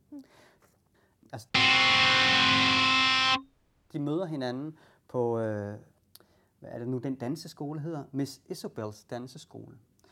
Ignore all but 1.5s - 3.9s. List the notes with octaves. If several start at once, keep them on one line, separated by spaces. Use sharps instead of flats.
C4 F#4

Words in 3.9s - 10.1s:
de møder hinanden på, øh, hvad er det nu, den danseskole hedder? Miss Isabels danseskole,